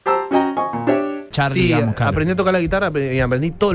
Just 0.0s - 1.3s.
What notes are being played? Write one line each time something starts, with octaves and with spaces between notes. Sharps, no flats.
G4 C5 A5 A#5 E6
C#4 F#4 D#5 G5 A#5
D#5 G#5 C#6
A#2
D4 G4 C#5 E5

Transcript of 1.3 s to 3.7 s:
Charlie, Sí, digamos, claro. aprendí a tocar la guitarra y aprendí todos